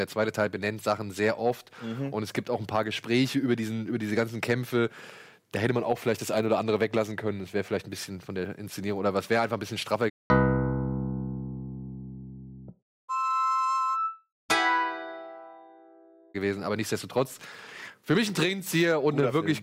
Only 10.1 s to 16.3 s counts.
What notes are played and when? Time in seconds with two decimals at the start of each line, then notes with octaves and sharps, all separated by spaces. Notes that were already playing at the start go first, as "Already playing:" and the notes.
10.30 C2 B4 D#5
13.09 C6 E6
14.50 E4 G4 B4 F#5 G#5 B5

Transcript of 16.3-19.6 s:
gewesen. Aber nichtsdestotrotz für mich ein Tränenzieher und Guter eine wirklich Film.